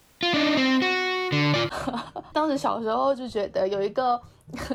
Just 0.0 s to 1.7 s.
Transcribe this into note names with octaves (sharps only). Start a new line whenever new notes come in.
F4
D4 D#4
C4
F#4
D3
F4 D5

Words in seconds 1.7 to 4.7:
当时小时候就觉得有一个。